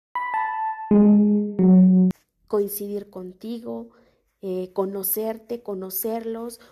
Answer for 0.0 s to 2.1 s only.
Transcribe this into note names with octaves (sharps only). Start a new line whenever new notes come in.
B5
A5
G#3
F#3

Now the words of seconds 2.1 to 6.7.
coincidir contigo, eh, conocerte, conocerlos.